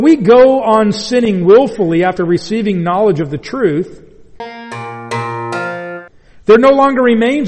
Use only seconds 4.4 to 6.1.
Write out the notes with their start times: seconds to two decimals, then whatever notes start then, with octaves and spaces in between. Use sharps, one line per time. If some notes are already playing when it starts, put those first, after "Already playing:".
Already playing: A#3
4.72 A#2
5.11 A#2
5.52 F3